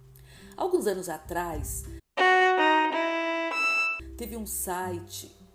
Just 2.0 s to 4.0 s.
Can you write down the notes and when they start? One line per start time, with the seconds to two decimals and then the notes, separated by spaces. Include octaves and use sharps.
2.16 F#4
2.58 D#4
2.92 E4
3.52 E6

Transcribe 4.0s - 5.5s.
teve um site